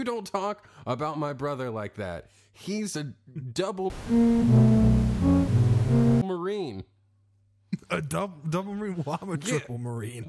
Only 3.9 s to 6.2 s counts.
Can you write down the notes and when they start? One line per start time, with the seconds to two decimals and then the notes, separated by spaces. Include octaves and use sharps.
4.08 A#3
4.46 B2 A3
4.80 B1
5.19 F2 C#4
5.47 G#2 B2
5.87 C3 A#3